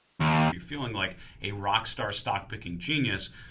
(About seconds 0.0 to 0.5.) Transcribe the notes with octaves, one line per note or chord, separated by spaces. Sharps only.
D#2